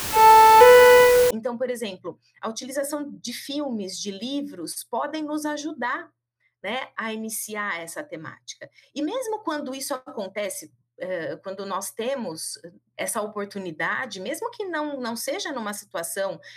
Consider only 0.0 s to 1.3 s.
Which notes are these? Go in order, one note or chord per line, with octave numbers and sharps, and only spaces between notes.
A4
B4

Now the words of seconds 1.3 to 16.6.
Então, por exemplo, a utilização de filmes, de livros, podem nos ajudar né, a iniciar essa temática. E mesmo quando isso acontece, uh, quando nós temos essa oportunidade, mesmo que não, não seja numa situação